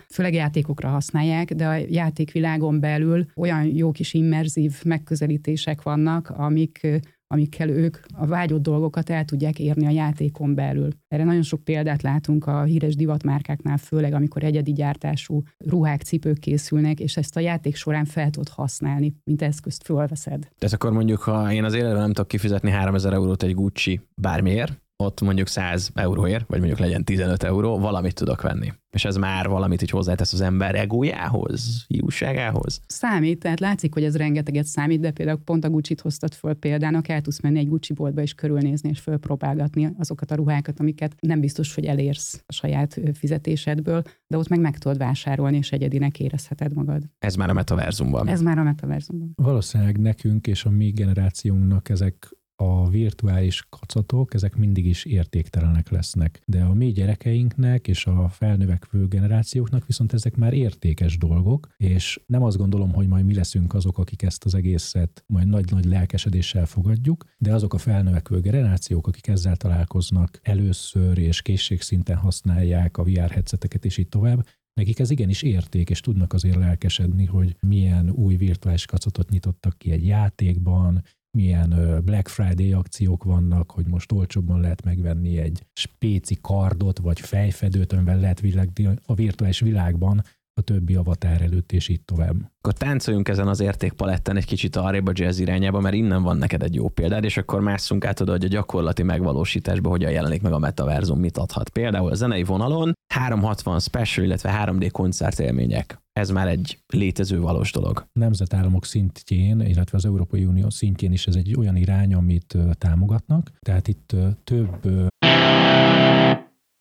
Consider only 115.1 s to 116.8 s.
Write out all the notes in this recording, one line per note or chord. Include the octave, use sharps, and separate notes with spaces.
C3 E3